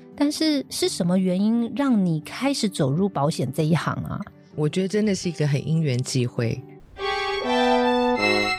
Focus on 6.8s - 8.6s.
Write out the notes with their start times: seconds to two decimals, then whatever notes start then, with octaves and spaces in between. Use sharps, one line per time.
6.99 G4 G#4 C#6
7.45 B3 E5 G5 A5
7.82 A5
8.18 G#2 F#4 E6 C7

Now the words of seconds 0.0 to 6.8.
但是是什么原因让你开始走入保险这一行啊？我觉得真的是一个很因缘际会。